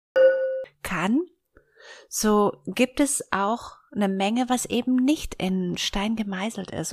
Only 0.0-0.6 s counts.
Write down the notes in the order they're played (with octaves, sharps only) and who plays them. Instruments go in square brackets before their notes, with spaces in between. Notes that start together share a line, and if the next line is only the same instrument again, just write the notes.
[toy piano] C5